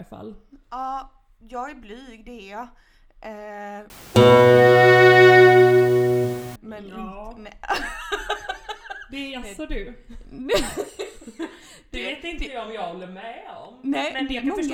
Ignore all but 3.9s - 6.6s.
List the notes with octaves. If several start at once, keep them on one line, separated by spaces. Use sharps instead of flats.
B2 F#4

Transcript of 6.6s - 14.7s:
men Ja. inte... Det är alltså du. Det vet inte jag om jag håller med om. Nej, men det jag kan förstå